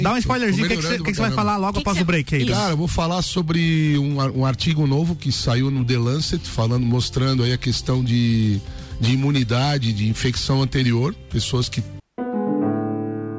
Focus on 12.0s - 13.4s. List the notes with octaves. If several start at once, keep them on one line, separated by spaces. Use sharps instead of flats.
B3
G#3
D3
A2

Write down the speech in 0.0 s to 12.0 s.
Dá um spoilerzinho, o que, que você que vai falar logo Que que após o break aí? Isso. Cara, eu vou falar sobre um, um artigo novo que saiu no The Lancet, falando, mostrando aí a questão de, de imunidade, de infecção anterior, pessoas que